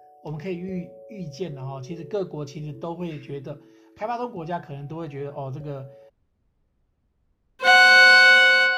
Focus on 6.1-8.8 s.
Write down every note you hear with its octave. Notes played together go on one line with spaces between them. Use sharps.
C5 F#5